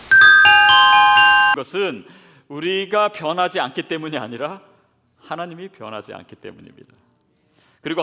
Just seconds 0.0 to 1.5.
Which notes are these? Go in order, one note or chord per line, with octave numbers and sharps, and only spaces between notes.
G6
D#6 G#6
G#5 F7
C6 G7
G#5
G6 F7